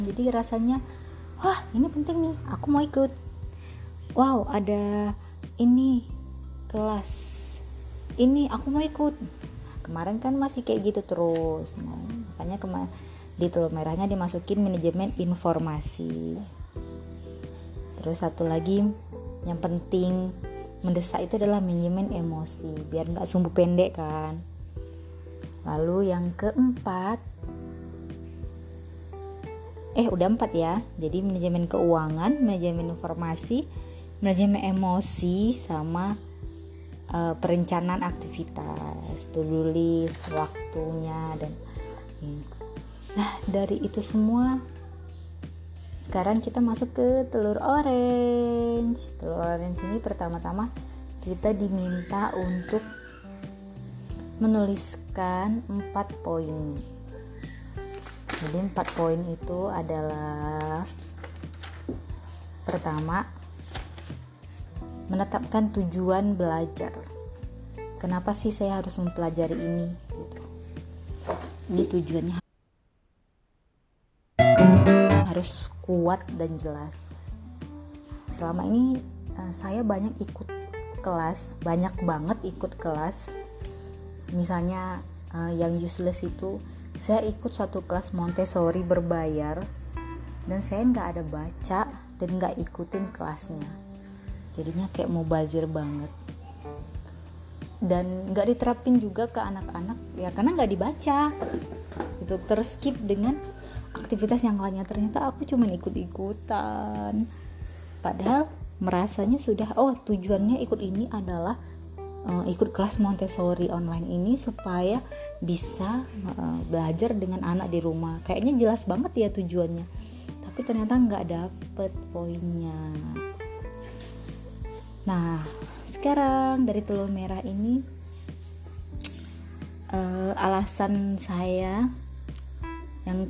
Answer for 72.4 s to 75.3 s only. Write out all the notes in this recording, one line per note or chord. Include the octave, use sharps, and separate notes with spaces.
B2 E5 F5
C3 D#3 F#3 G#3
G2 B2
G3 A#3 D4 E4
G2 D3 E3 G3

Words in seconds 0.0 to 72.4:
Jadi rasanya wah ini penting nih aku mau ikut. Wow ada ini kelas. Ini aku mau ikut. Kemarin kan masih kayak gitu terus. Nah, makanya kemarin di telur merahnya dimasukin manajemen informasi terus satu lagi yang penting mendesak itu adalah manajemen emosi biar nggak sumbu pendek kan. Lalu yang keempat eh udah empat ya. Jadi manajemen keuangan manajemen informasi manajemen emosi sama uh, perencanaan aktivitas list waktunya dan nah dari itu semua sekarang kita masuk ke telur orange. Telur orange ini pertama-tama kita diminta untuk menuliskan empat poin. Jadi empat poin itu adalah pertama menetapkan tujuan belajar. Kenapa sih saya harus mempelajari ini? Gitu. ini tujuannya